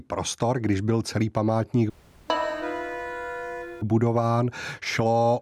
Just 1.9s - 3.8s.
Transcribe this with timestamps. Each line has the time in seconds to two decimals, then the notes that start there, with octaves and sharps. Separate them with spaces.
2.30 D#4 E4
2.61 F4 B4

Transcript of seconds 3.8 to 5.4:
budován. Šlo